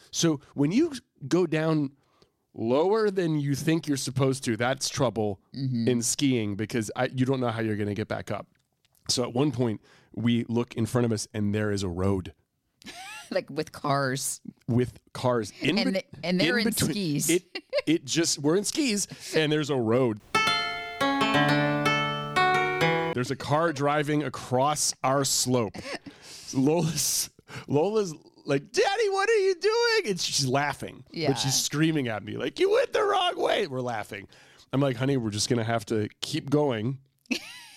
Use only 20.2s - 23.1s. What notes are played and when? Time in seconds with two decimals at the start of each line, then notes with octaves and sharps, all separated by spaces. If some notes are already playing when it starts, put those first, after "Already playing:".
20.35 A4
20.47 F5
21.01 C#4
21.21 A3
21.34 D3
21.49 D4
21.85 A4
22.36 F#4
22.54 A#4
22.81 E3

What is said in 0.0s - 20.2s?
So when you go down lower than you think you're supposed to, that's trouble mm-hmm. in skiing because I, you don't know how you're going to get back up. So at one point, we look in front of us and there is a road. like with cars. with cars in And bet- they- and they're in skis. It it just we're in skis and there's a road.